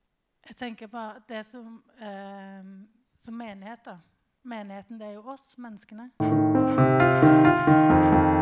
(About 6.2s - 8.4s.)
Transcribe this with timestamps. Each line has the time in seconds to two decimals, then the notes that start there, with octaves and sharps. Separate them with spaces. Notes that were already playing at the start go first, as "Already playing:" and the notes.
Already playing: A2 D#3
6.32 D#3
6.55 C4
6.78 C3
7.00 F4
7.22 D#3
7.45 F4
7.67 D#3
7.90 F2
8.12 F2